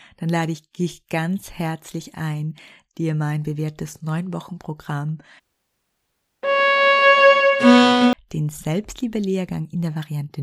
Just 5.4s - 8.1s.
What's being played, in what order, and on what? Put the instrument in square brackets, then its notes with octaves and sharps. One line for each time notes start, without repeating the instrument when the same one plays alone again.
[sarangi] C#5
[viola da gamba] B3